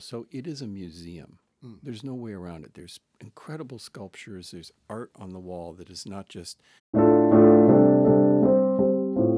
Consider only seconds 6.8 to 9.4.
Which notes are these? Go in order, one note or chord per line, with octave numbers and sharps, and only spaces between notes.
A2 A3 D4 F4 A4
A2 A3 D4 F4 A4
C3 G3 D4 A4
C3 G3 D4 A4
G3 C4 G4 C5
G3 C4 G4 C5
A2 A3 C4 F4 C5